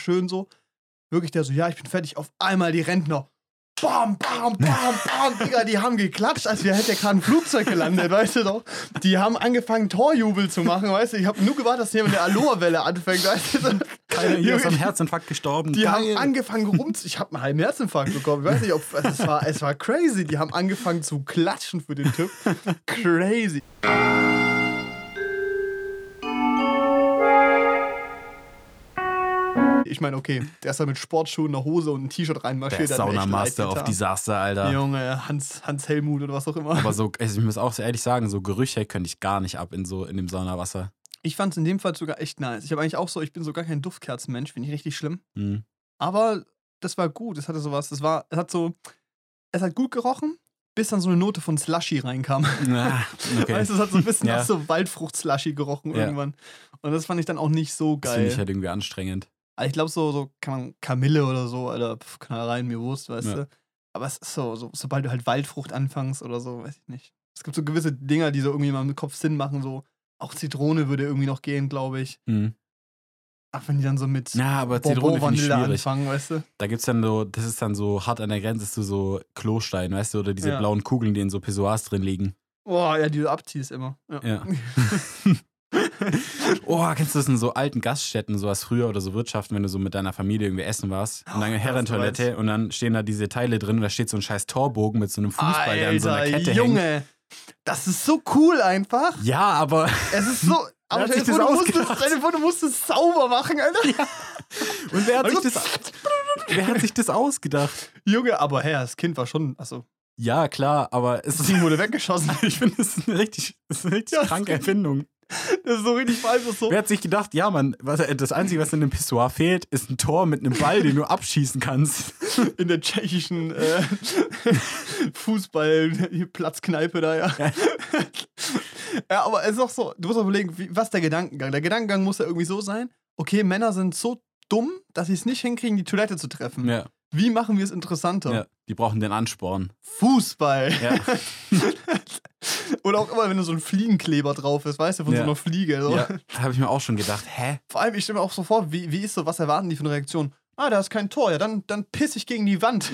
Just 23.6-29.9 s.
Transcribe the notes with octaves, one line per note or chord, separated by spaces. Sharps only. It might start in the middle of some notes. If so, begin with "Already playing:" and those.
B1 G#2 F5
G4 G#4
B3 D4 A4 F#5
C#4 C#5 G5
G#4 A#4 F5
F#4
B3 C#4 B4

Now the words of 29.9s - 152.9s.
Ich meine, okay, der ist da mit Sportschuhen, einer Hose und ein T-Shirt Der reinmarschiert. echt Saunamaster auf. Desaster, Alter. Junge, Hans, Hans Helmut oder was auch immer. Aber so, also ich muss auch so ehrlich sagen, so Gerüche könnte ich gar nicht ab in so in dem Saunawasser. Ich fand es in dem Fall sogar echt nice. Ich habe eigentlich auch so, ich bin so gar kein Duftkerzenmensch, finde ich richtig schlimm. Hm. Aber das war gut. Es hatte sowas. Es war, es hat so, es hat gut gerochen, bis dann so eine Note von Slushy reinkam. Ah, okay. Weißt du, es hat so ein bisschen Ja. nach so Waldfrucht-Slushy gerochen Ja. irgendwann. Und das fand ich dann auch nicht so das finde geil. ich halt irgendwie anstrengend. Aber ich glaube, so, so keine Ahnung, Kamille oder so, Alter, pf, Knallereien, mir Wurst, weißt Ja. du. Aber es ist so, so, sobald du halt Waldfrucht anfängst oder so, weiß ich nicht. Es gibt so gewisse Dinger, die so irgendwie mal im Kopf Sinn machen, so. Auch Zitrone würde irgendwie noch gehen, glaube ich. Hm. Ach, wenn die dann so mit Na, aber Zitrone schwierig. anfangen, weißt du? Da gibt's dann so, das ist dann so hart an der Grenze zu so Klostein, weißt du, oder diese Ja. blauen Kugeln, die in so Pissoirs drin liegen. Boah, ja, die du abziehst immer. Ja. Ja. Oh, kennst du das in so alten Gaststätten, sowas früher oder so Wirtschaften, wenn du so mit deiner Familie irgendwie essen warst und dann Oh, Herrentoilette und dann stehen da diese Teile drin und da steht so ein scheiß Torbogen mit so einem Fußball, der an so einer Alter, Kette Junge, hängt. Das ist so cool einfach. Ja, aber Es ist so. Aber stell dir vor, vor, du musst es sauber machen, Alter. und wer hat, Also- sich das, wer hat sich das ausgedacht? Junge, aber hey, das Kind war schon, also, Ja, klar, aber es das ist, Ding wurde weggeschossen. ich finde, das ist eine richtig, das ist eine richtig Ja, kranke Erfindung. Das ist so richtig falsch. So. Wer hat sich gedacht, ja, Mann, was, das Einzige, was in dem Pissoir fehlt, ist ein Tor mit einem Ball, den du abschießen kannst. in der tschechischen äh, Fußball-Platzkneipe da, ja. ja, aber es ist auch so, du musst auch überlegen, wie, was ist der Gedankengang? Der Gedankengang muss ja irgendwie so sein, okay, Männer sind so dumm, dass sie es nicht hinkriegen, die Toilette zu treffen. Ja, Wie machen wir es interessanter? ja, die brauchen den Ansporn. Fußball. Ja. Oder auch immer, wenn da so ein Fliegenkleber drauf ist, weißt du, von Ja. so einer Fliege. So. Ja, habe ich mir auch schon gedacht, hä? Vor allem, ich stelle mir auch so vor, wie, wie ist so, was erwarten die eine Reaktion? Ah, da ist kein Tor, ja, dann, dann piss ich gegen die Wand.